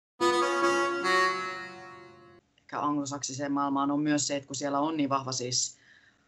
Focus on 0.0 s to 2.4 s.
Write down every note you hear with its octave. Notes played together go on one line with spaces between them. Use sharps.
B3 F4
B3
C#4
C#4 F4
F#3 F#4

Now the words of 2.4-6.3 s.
ehkä anglosaksiseen maailmaan on myös se, että kun siellä on niin vahva siis